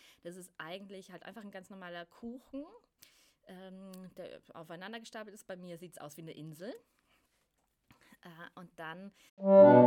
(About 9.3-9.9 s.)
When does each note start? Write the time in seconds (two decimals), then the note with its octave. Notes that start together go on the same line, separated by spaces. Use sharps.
9.40 G3
9.58 B2 D4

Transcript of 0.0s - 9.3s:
Das ist eigentlich halt einfach ein ganz normaler Kuchen, ähm, der aufeinander gestapelt ist. Bei mir sieht es aus wie eine Insel. Äh, und dann